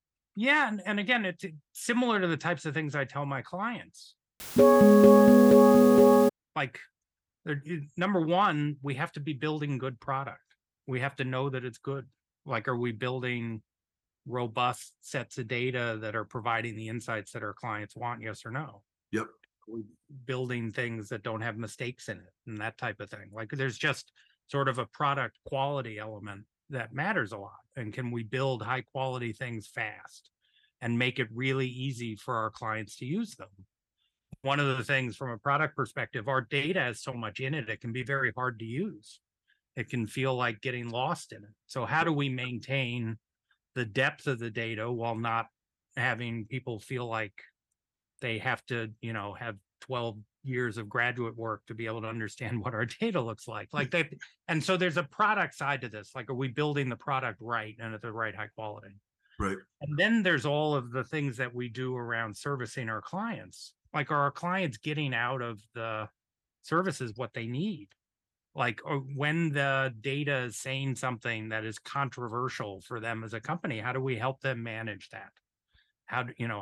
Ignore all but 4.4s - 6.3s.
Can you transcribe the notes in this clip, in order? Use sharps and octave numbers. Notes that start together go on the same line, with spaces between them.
B3 G#4 C#5
G#3
B3 G#4 C#5
B3
G#4 C#5
B3
G#4 C#5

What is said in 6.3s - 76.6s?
Like, number one, we have to be building good product. We have to know that it's good. Like, are we building robust sets of data that are providing the insights that our clients want? Yes or no? Yep. We building things that don't have mistakes in it and that type of thing. Like, there's just sort of a product quality element that matters a lot. And can we build high quality things fast? and make it really easy for our clients to use them. One of the things from a product perspective, our data has so much in it, it can be very hard to use. It can feel like getting lost in it. So, how do we maintain the depth of the data while not having people feel like they have to, you know, have 12 years of graduate work to be able to understand what our data looks like? Like they, and so there's a product side to this. Like, are we building the product right and at the right high quality? right And then there's all of the things that we do around servicing our clients. Like, are our clients getting out of the services what they need? Like, or when the data is saying something that is controversial for them as a company, how do we help them manage that? How do you know?